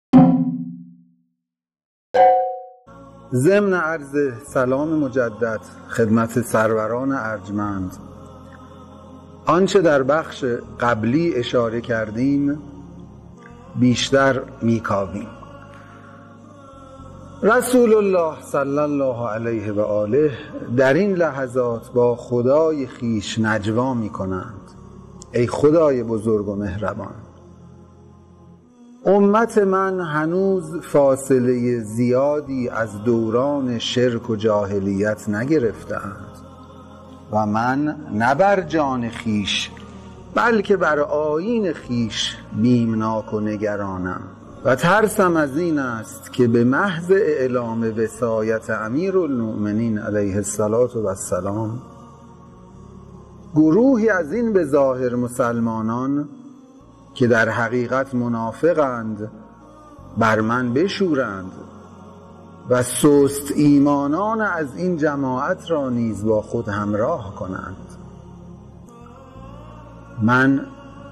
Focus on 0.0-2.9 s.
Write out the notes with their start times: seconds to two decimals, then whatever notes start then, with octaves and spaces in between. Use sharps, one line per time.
0.13 D3 E3 F3 B3 C4
2.14 B4 C5 F#5